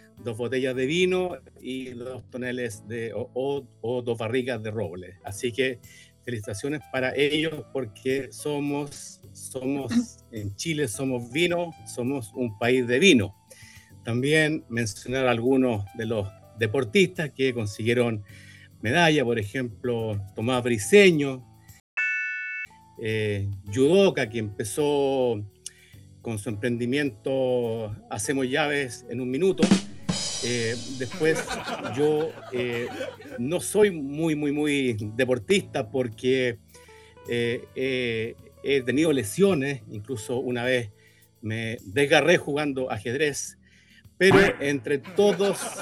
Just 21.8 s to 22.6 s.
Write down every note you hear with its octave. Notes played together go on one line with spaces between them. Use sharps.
F#6 A6 C#7 E7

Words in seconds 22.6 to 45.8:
eh, Yudoka, que empezó con su emprendimiento Hacemos llaves en un minuto, eh, después, yo eh, no soy muy, muy, muy deportista porque eh, he tenido lesiones, incluso una vez me desgarré jugando ajedrez, pero entre todos,